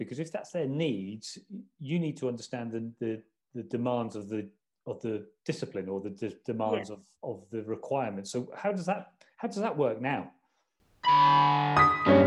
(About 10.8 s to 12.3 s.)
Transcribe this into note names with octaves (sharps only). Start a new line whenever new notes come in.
D3 B5
D#6 B6
G2 A#2 F#3 C#4